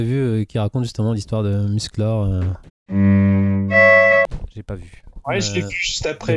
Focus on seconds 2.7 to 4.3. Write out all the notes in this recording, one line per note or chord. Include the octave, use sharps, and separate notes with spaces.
G2
C#5 E5